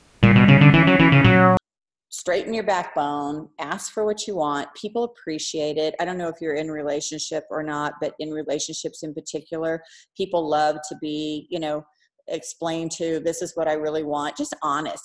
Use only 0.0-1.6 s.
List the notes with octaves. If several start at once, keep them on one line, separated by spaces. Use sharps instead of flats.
A#2 G3
B2
C#3 C#4
D3
E3 C#4
F#3
E3 C#4
C#3
A#2 F#3